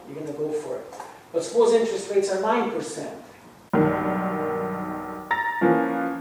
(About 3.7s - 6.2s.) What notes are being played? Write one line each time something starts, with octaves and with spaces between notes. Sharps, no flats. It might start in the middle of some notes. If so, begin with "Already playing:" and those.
B1 G2 D#3
A#5 A6 A#6
E3 F3 A#3 C#4 F4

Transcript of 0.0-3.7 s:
You're going to go for it. But suppose interest rates are 9%